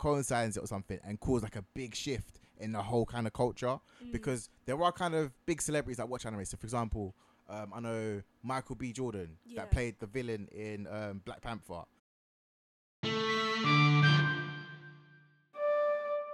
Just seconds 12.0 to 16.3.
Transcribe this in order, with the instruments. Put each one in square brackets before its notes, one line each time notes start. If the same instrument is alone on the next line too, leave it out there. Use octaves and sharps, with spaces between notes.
[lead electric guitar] A3
[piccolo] B6
[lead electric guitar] D3 [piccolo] D6
[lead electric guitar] D3 F3 [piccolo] G6
[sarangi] D5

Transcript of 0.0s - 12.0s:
coincides it or something and cause like a big shift in the whole kind of culture Mm. because there are kind of big celebrities that watch anime so for example um, i know michael b jordan Yeah. that played the villain in um, black panther